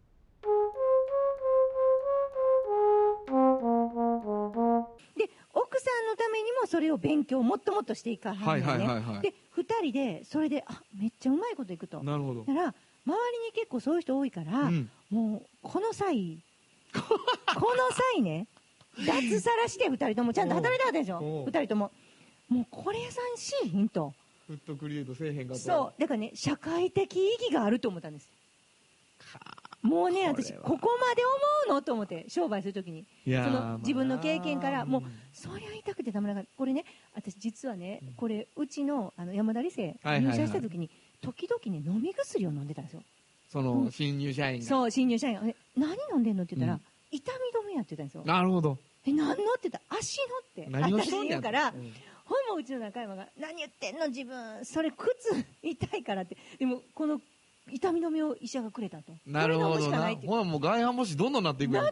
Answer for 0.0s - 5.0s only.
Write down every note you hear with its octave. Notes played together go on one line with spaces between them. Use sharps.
G#4
C5
C#5
C5
C5
C#5
C5
G#4
C4
A#3
A#3
G#3
A#3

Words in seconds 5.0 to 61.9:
で、奥さんのためにもそれを勉強もっともっとしていかはるね。はいはいはいはいで、二人で、それで、あ、めっちゃうまいこといくと。なるほどだから、周りに結構そういう人多いから、うんもう、この際、この際ね、脱サラして二人ともちゃんと働いたわけでしょ？二人とも。もうこれ屋さんしいひんと。フットクリエイトせえへんかったそう。だからね、社会的意義があると思ったんです。もうね、私、ここまで思うの？と思って、商売するときに。その自分の経験から、もううん、そりゃ痛くてたまらなかった。これね、私実はね、これ、うちの、あの、山田理生、入社したときに、時々ね、飲み薬を飲んでたんですよ。その、新入社員が。そう、新入社員が。え何飲んでんの？って言ったら、うん痛み止めやってたんですよ。なるほど。え、何のって言った？ら、足のって。何をしとんねやから、うんほんまうちの中山が、何言ってんの自分、それ靴痛いからって。でも、この痛み止めを医者がくれたと。なるほどな。これ飲むしかないってほら、もう外反母趾どんどんなっていくやんか。